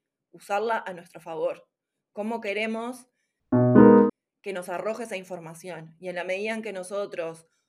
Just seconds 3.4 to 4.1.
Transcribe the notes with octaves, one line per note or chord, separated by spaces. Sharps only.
B2
G#3 B3 D#4 A#4